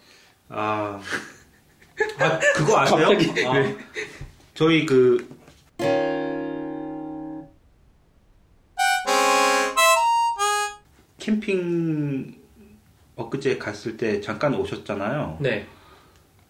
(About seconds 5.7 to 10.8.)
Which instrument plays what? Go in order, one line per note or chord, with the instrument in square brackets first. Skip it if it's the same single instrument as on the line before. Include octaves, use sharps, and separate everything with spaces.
[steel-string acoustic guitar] D#3 C#4 F4
[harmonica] F#5 G5
G#3 C4 C#4
E5 C6 E6
A#5
G#4